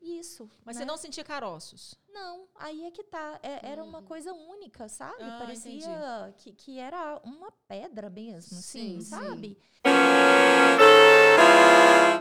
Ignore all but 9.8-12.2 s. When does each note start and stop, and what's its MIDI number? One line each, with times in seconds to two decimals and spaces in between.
9.85 10.73 53
9.85 10.73 54
9.85 10.73 58
9.85 10.73 59
9.85 10.73 61
10.79 11.35 44
10.79 11.35 51
10.79 11.35 61
10.79 11.35 69
11.37 12.13 53
11.37 12.13 56
11.37 12.13 59
11.37 12.13 61
11.37 12.13 64
11.37 12.13 65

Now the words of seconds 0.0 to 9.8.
Isso. Mas né? você não sentia caroços. Não, aí é que tá. É- era uma coisa única, sabe? Ah, Parecia que, que era uma pedra mesmo, Sim, assim, sim.